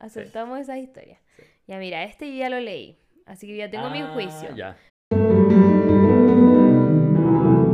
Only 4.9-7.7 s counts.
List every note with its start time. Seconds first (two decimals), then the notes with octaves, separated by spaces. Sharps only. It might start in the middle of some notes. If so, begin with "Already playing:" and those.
5.11 G2 A3
5.30 F#3 G3
5.50 G3 A3
5.69 D#4
5.88 G2 G3
6.03 A3
6.09 F#3 B3
6.28 A3 B3
6.47 D#4
6.54 G3
6.67 C3
6.86 D#3
7.05 G3
7.15 E3
7.25 C3 F#3
7.35 E3
7.45 C3 A3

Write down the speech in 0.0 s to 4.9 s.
aceptamos esas historias. Ya, mira, este ya lo leí. Así que ya tengo mi Ah, juicio. Ya.